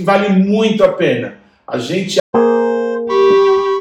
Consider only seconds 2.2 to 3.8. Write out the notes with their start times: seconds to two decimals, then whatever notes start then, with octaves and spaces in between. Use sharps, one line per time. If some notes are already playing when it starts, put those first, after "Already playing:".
2.34 A#3 G#4 C5 G5
3.09 G4 B5 C#6